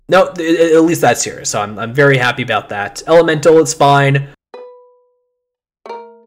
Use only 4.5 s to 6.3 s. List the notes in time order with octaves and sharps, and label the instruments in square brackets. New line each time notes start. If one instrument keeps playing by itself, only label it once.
[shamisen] B4
A3 A#4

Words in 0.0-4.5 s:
no, at least that's here. So I'm I'm very happy about that. Elemental, it's fine.